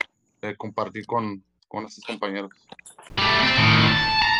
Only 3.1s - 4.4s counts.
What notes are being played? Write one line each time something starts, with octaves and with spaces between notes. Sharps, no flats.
G3 A3
C4
A2 D#3
A5
A#5